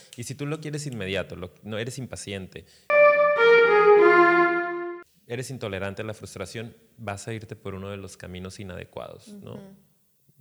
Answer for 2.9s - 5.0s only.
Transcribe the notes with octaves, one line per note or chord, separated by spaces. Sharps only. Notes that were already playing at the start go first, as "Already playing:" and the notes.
Already playing: D5
A#4
G#4
F4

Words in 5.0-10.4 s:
eres intolerante a la frustración, vas a irte por uno de los caminos inadecuados, ¿no?